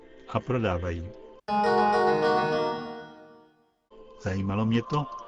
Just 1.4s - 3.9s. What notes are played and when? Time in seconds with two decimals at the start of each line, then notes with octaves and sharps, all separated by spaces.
1.48 G#3
1.64 F#4 A#4
1.78 G#3
1.93 F#4 A#4
2.07 D#3
2.22 A#3 F#4
2.37 D#3
2.52 A#3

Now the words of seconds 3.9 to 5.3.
Zajímalo mě to